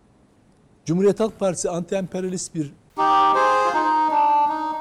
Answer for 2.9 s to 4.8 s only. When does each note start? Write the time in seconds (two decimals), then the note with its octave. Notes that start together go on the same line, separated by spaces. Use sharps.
2.98 D#4 G4
3.35 G#4 C5
3.65 F4
3.74 D#4
4.11 D4
4.49 D#4